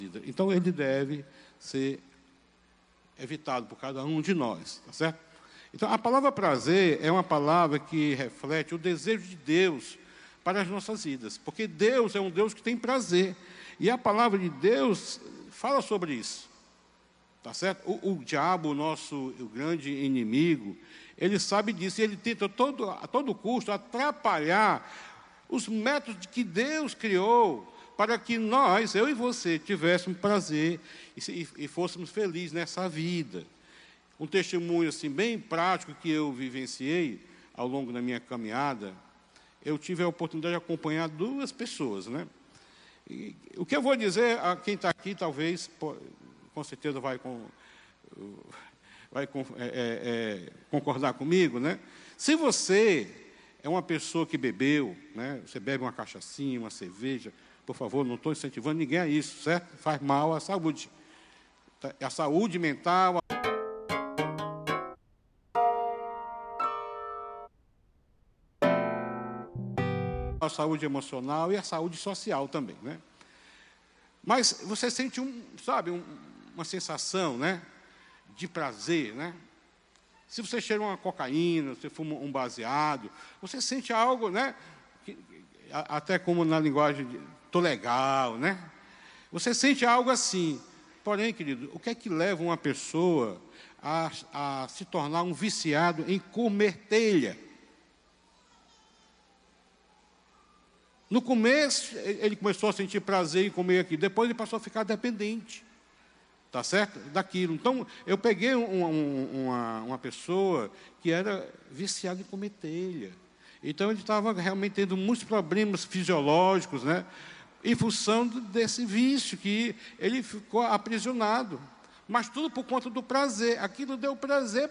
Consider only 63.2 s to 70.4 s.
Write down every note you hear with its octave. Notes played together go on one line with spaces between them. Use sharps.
B3 G#4
A3 C4 A4 D#5 G5
G#3 C#4 F5
D#3 G4 C#5
G#3
C4 E4 F#4 C#5
G#3 A#3 F5
D5 C#6 E6
B2 F3 A3 C4 D5
B2 G3
G#2 C3 F3 B3 G4
D#1 B1